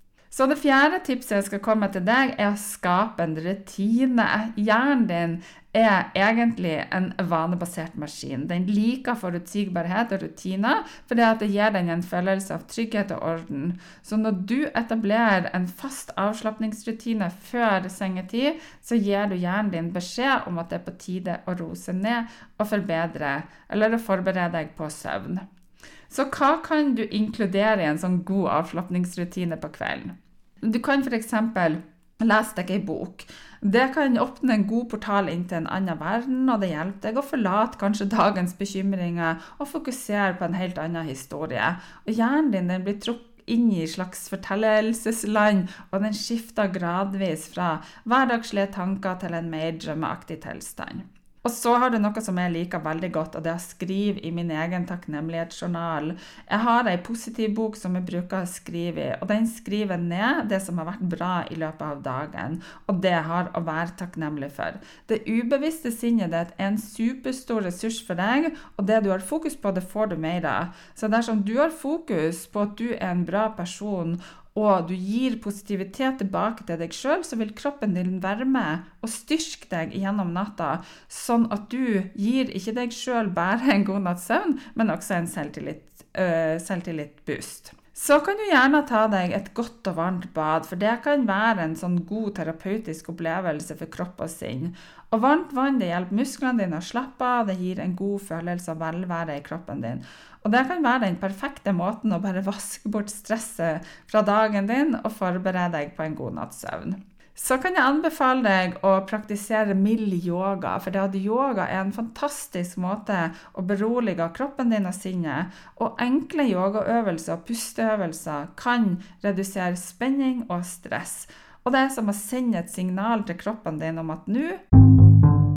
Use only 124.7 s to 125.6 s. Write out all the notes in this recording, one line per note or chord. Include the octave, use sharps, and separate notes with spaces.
G#1 C4
G#1
D3